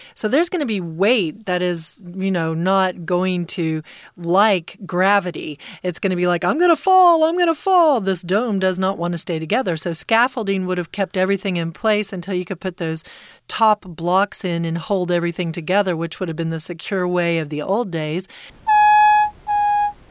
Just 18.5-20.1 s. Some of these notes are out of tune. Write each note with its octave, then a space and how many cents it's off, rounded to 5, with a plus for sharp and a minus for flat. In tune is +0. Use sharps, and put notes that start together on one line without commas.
G#5 +25
G#5 -10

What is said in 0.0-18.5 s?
So there's going to be weight that is, you know, not going to like gravity. It's going to be like, I'm going to fall, I'm going to fall. This dome does not want to stay together. So scaffolding would have kept everything in place until you could put those top blocks in and hold everything together, which would have been the secure way of the old days.